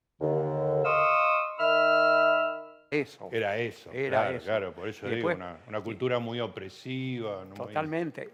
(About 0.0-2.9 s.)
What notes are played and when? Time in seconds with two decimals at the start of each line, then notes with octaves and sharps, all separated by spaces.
0.21 D#2 D3
0.85 D#5 F5 C6 C#6 D#6 E6
1.58 D#3 E5 B5 E6 F6